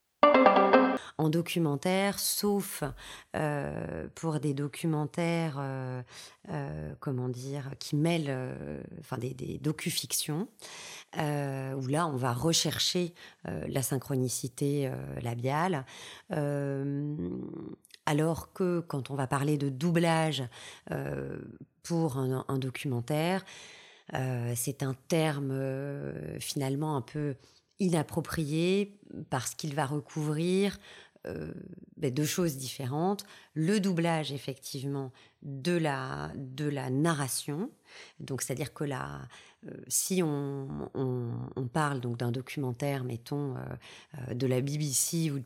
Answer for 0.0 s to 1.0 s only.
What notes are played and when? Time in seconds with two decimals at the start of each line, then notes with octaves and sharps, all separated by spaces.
0.23 D4 D5
0.34 C4 C5
0.46 G3 G4
0.56 G3 G4
0.73 C4 C5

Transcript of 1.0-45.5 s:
en documentaire, sauf pour des documentaires, comment dire, qui mêlent, enfin des, des docu-fictions, où là, on va rechercher la synchronicité labiale alors que quand on va parler de doublage euh, pour un, documentaire, euh, c'est un terme euh, finalement un peu inapproprié parce qu'il va recouvrir euh, ben, deux choses différentes. Le doublage, effectivement, de la, de la narration. Donc, c'est-à-dire que là, euh, si on, on, parle donc d'un documentaire, mettons, euh, de la BBC ou de